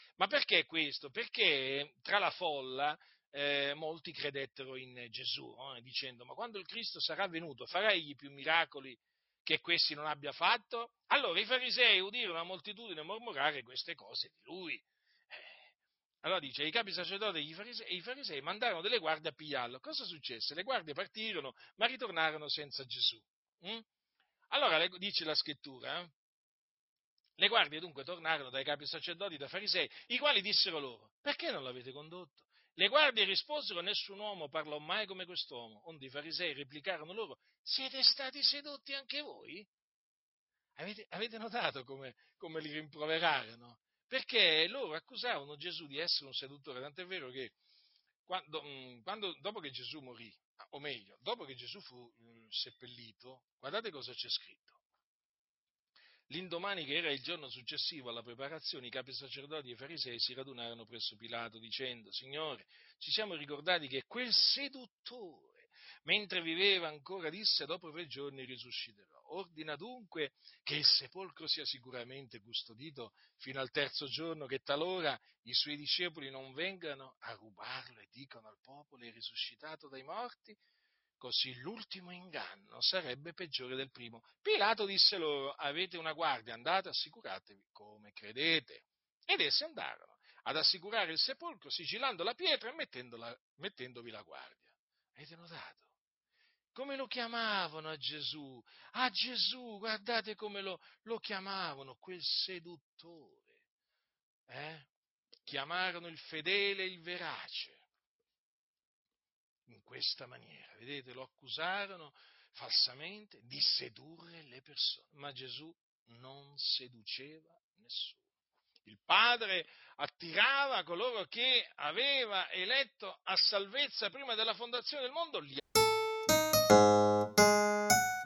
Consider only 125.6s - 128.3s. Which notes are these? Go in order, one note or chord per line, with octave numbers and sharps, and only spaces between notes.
A4
D#4
D#5
G#2
G#3
F#5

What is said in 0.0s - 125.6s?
Ma perché questo? Perché tra la folla eh, molti credettero in Gesù, eh, dicendo ma quando il Cristo sarà venuto farà egli più miracoli che questi non abbia fatto? Allora i farisei udirono la moltitudine mormorare queste cose di lui. Eh, allora dice, i capi sacerdoti e i, farisei, i farisei mandarono delle guardie a pigliarlo. Cosa successe? Le guardie partirono, ma ritornarono senza Gesù. Mm? Allora dice la scrittura, eh? le guardie dunque tornarono dai capi sacerdoti e dai farisei, i quali dissero loro, perché non l'avete condotto? Le guardie risposero, nessun uomo parlò mai come quest'uomo. Onde i farisei replicarono loro, siete stati sedotti anche voi? Avete, avete notato come, come li rimproverarono? perché loro accusavano Gesù di essere un seduttore, tant'è vero che quando, mm, quando, dopo che Gesù morì, o meglio, dopo che Gesù fu mm, seppellito, guardate cosa c'è scritto. L'indomani, che era il giorno successivo alla preparazione, i capi sacerdoti e i farisei si radunarono presso Pilato dicendo, Signore, ci siamo ricordati che quel seduttore mentre viveva ancora disse dopo tre giorni risusciterò. Ordina dunque che il sepolcro sia sicuramente custodito fino al terzo giorno, che talora i suoi discepoli non vengano a rubarlo e dicano al popolo è risuscitato dai morti, così l'ultimo inganno sarebbe peggiore del primo. Pilato disse loro, avete una guardia, andate, assicuratevi come credete. Ed essi andarono ad assicurare il sepolcro, sigillando la pietra e mettendovi la guardia. Avete notato? Come lo chiamavano a Gesù? A Gesù, guardate come lo, lo chiamavano, quel seduttore. Eh? Chiamarono il fedele e il verace. In questa maniera, vedete, lo accusarono falsamente di sedurre le persone, ma Gesù non seduceva nessuno. Il Padre attirava coloro che aveva eletto a salvezza prima della fondazione del mondo, li